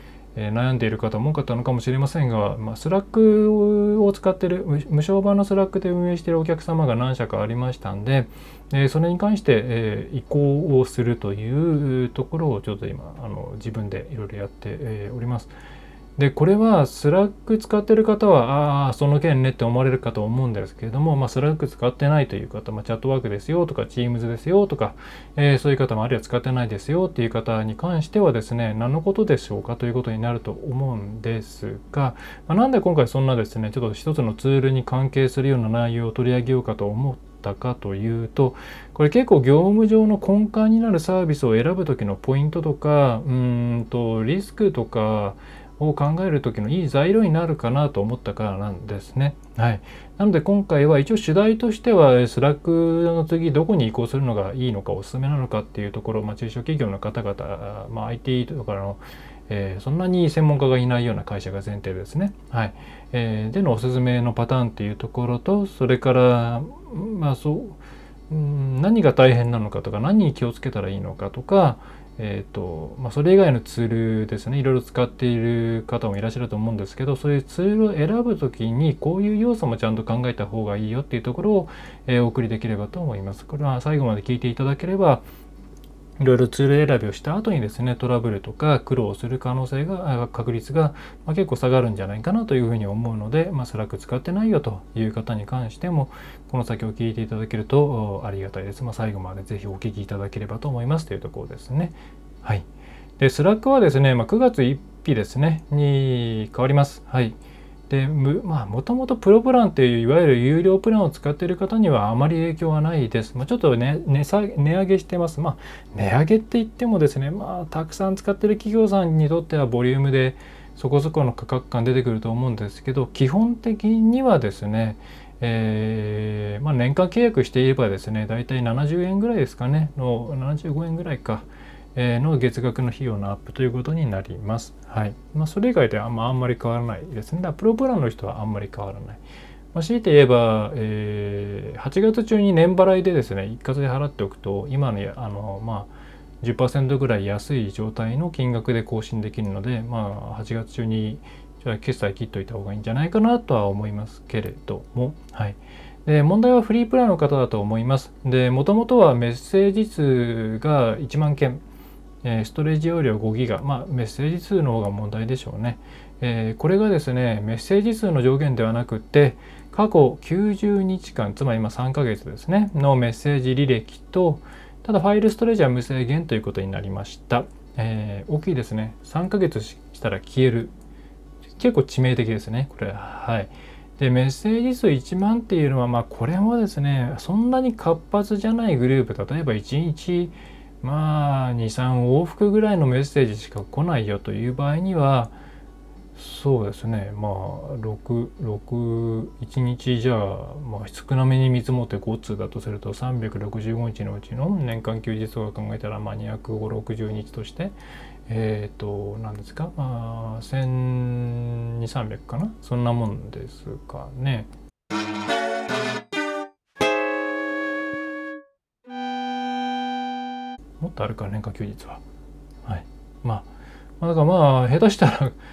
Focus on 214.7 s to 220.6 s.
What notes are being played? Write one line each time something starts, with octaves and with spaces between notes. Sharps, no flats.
G2
A3 C#4 F#4
A#2 G#3
D4 G4
D#4 G#4 C5 C#5 E5
B3 G5